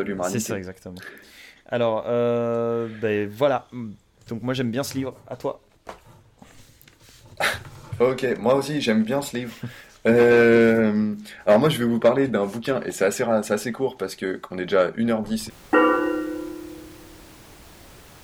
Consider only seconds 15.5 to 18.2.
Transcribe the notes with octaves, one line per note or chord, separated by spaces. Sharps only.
D#4 F4 G#4 B4 C5